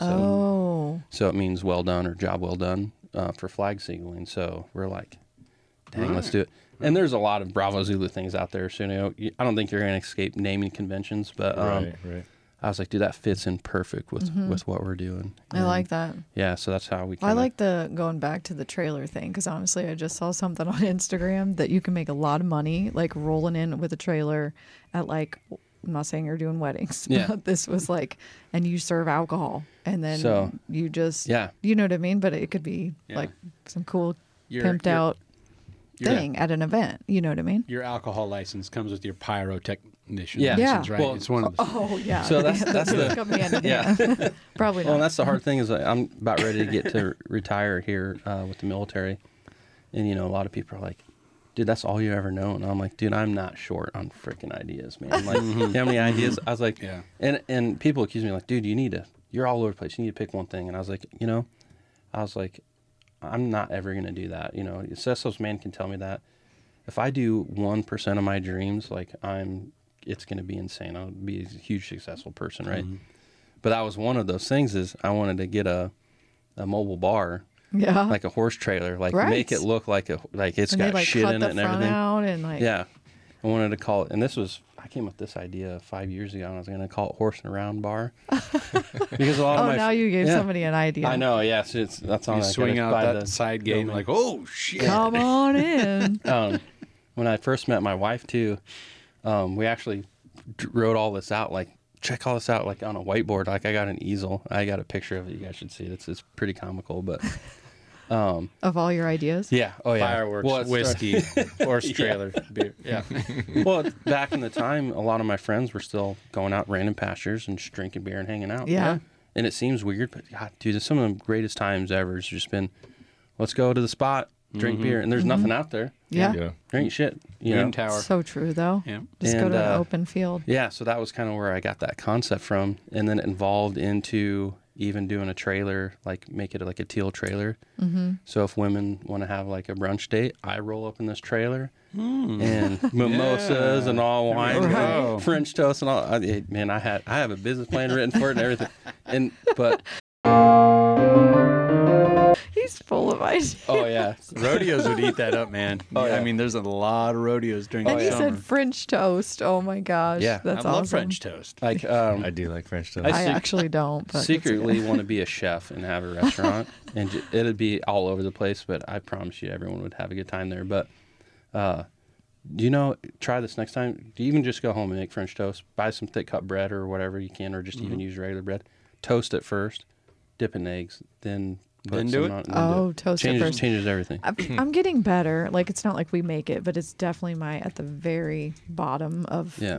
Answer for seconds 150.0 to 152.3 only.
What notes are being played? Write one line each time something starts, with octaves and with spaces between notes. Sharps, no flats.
A#2 A#3
C3 C4
C3 C4
D3 D4
D#3 D#4
F3 F4
F3 F4
F3 F4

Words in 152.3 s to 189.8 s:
He's full of ideas. oh yeah, Rodeos would eat that up, man. Oh, yeah. I mean, there's a lot of rodeos during and the he summer. said French toast. Oh my gosh. Yeah. That's awesome. I love. French toast. like um, I do like French toast. I I actually don't. But secretly want to be a chef and have a restaurant, and j- it'd be all over the place. But I promise you, everyone would have a good time there. But uh, do you know? Try this next time. Do you even just go home and make French toast? Buy some thick cut bread or whatever you can, or just Mm-hmm. even use regular bread. Toast it first, dip in eggs, then put Then do some it? on then Oh, do it. toast it changes, first. Changes everything. I'm, I'm getting better. Like it's not like we make it, but it's definitely my at the very bottom of Yeah.